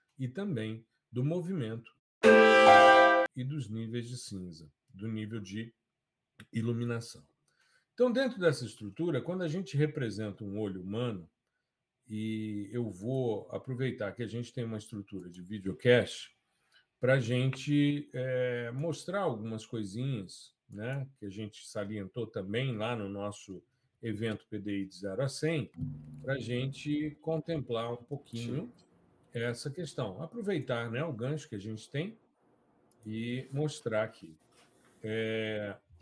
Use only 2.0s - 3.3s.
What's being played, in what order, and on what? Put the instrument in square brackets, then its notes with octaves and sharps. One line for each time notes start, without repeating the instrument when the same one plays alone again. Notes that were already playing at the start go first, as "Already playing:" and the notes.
[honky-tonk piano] A3 [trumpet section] E4 G4 [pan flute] C5
[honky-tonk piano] F5 G5